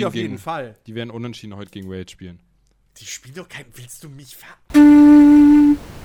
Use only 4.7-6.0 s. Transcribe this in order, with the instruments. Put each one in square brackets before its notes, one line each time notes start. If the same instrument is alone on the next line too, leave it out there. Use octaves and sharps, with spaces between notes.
[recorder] D4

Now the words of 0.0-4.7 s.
auf jeden gegen. Fall. Die werden unentschieden heute gegen Wales spielen. Die spielen doch kein. Willst du mich verarschen?